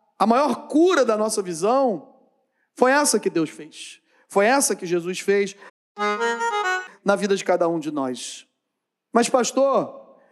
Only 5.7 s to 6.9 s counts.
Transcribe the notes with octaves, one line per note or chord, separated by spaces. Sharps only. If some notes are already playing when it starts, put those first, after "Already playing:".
G#3 G#4
A#3 A#4
A#4
G#4
F#4